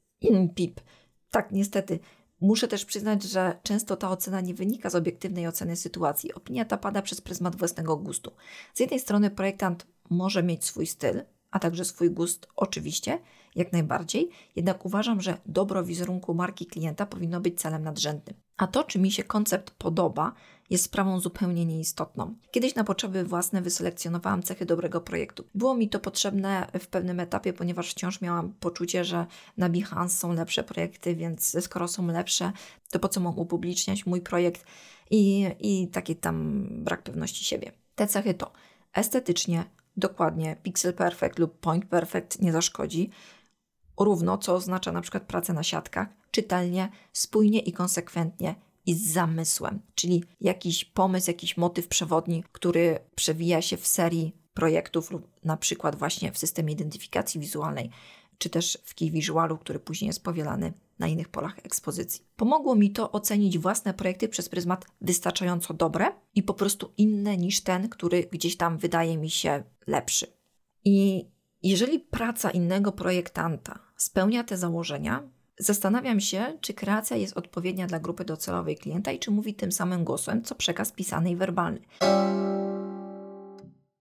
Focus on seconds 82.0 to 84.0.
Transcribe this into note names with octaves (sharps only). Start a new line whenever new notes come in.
G3 C#4 F4 C#5 E5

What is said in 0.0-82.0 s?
Pip. Tak, niestety. Muszę też przyznać, że często ta ocena nie wynika z obiektywnej oceny sytuacji. Opinia ta pada przez pryzmat własnego gustu. Z jednej strony projektant może mieć swój styl, a także swój gust, oczywiście, jak najbardziej, jednak uważam, że dobro wizerunku marki klienta powinno być celem nadrzędnym. A to, czy mi się koncept podoba, jest sprawą zupełnie nieistotną. Kiedyś na potrzeby własne wyselekcjonowałam cechy dobrego projektu. Było mi to potrzebne w pewnym etapie, ponieważ wciąż miałam poczucie, że na Behance są lepsze projekty, więc skoro są lepsze, to po co mam upubliczniać mój projekt i, i taki tam brak pewności siebie. Te cechy to estetycznie, dokładnie, pixel perfect lub point perfect nie zaszkodzi, równo, co oznacza na przykład pracę na siatkach, czytelnie, spójnie i konsekwentnie i z zamysłem, czyli jakiś pomysł, jakiś motyw przewodni, który przewija się w serii projektów lub na przykład właśnie w systemie identyfikacji wizualnej, czy też w key visualu, który później jest powielany na innych polach ekspozycji. Pomogło mi to ocenić własne projekty przez pryzmat wystarczająco dobre i po prostu inne niż ten, który gdzieś tam wydaje mi się lepszy. I jeżeli praca innego projektanta spełnia te założenia, zastanawiam się, czy kreacja jest odpowiednia dla grupy docelowej klienta i czy mówi tym samym głosem, co przekaz pisany i werbalny.